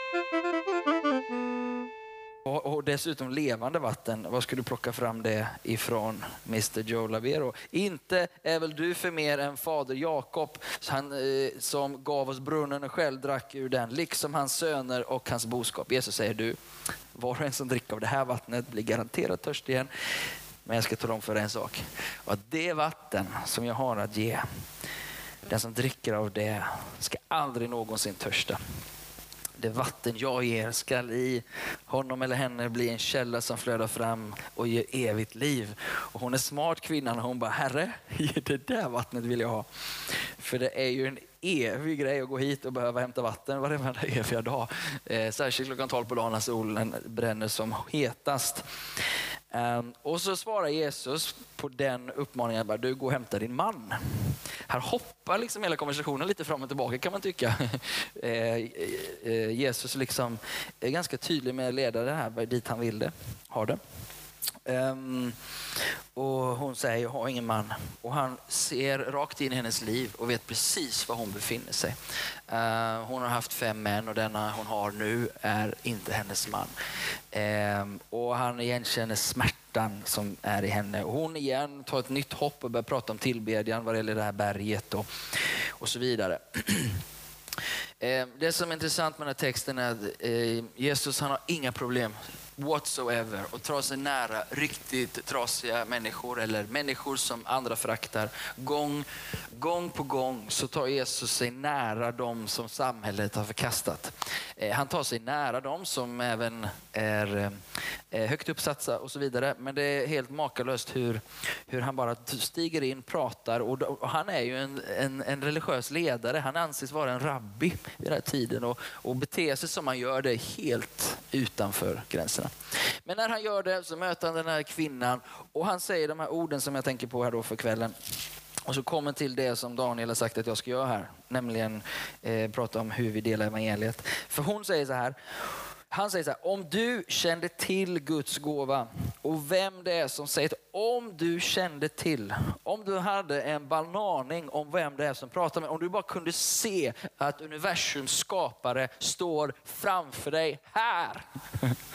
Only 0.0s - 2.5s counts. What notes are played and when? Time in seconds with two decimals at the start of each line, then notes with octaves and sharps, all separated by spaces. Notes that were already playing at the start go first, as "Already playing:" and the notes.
Already playing: C5
0.14 F4
0.33 E4
0.44 F4
0.53 E4
0.67 G4
0.72 F4 A4
0.87 D4
0.92 E4
1.04 D4
1.11 C4
1.30 B3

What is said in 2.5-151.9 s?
och dessutom levande vatten. Var ska du plocka fram det ifrån Mr Joe Lavero? Inte är väl du för mer än fader Jakob eh, som gav oss brunnen och själv drack ur den, liksom hans söner och hans boskap. Jesus säger du, var och en som dricker av det här vattnet blir garanterat törstig igen. Men jag ska tala om för en sak. Och att det vatten som jag har att ge, den som dricker av det ska aldrig någonsin törsta det vatten jag ger skall i honom eller henne bli en källa som flödar fram och ger evigt liv. Och hon är smart kvinnan och hon bara, Herre, det där vattnet vill jag ha. För det är ju en evig grej att gå hit och behöva hämta vatten varenda eviga dag. Eh, särskilt klockan 12 på dagen när solen bränner som hetast. Ehm, och så svarar Jesus på den uppmaningen, bara, du går och hämta din man. Här hoppar liksom hela konversationen lite fram och tillbaka kan man tycka. Eh, eh, eh, Jesus liksom är ganska tydlig med att leda det här dit han vill det, ha det. Um, och hon säger, jag har ingen man. Och han ser rakt in i hennes liv och vet precis var hon befinner sig. Uh, hon har haft fem män och denna hon har nu är inte hennes man. Um, och han igenkänner smärtan som är i henne. Och hon igen tar ett nytt hopp och börjar prata om tillbedjan vad det gäller det här berget och, och så vidare. Det som är intressant med den här texten är att eh, Jesus han har inga problem whatsoever och dra sig nära riktigt trasiga människor eller människor som andra föraktar. Gång, gång på gång så tar Jesus sig nära dem som samhället har förkastat. Eh, han tar sig nära dem som även är eh, Eh, högt uppsatta och så vidare. Men det är helt makalöst hur, hur han bara stiger in, pratar och, och han är ju en, en, en, religiös ledare. Han anses vara en rabbi vid den här tiden och, och beter sig som han gör det helt utanför gränserna. Men när han gör det så möter han den här kvinnan och han säger de här orden som jag tänker på här då för kvällen. Och så kommer till det som Daniel har sagt att jag ska göra här, nämligen eh, prata om hur vi delar evangeliet. För hon säger så här, han säger så här, om du kände till Guds gåva och vem det är som säger om du kände till, om du hade en bananing om vem det är som pratar med, om du bara kunde se att universums skapare står framför dig här.